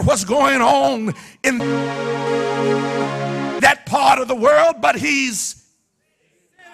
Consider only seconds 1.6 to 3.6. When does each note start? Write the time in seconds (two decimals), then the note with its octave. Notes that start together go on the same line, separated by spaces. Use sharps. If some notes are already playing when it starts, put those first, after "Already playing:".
Already playing: C#3 A#3 C#4 A#4
2.26 G#4
2.63 G#4
3.00 C#3 G#3 C#4 F4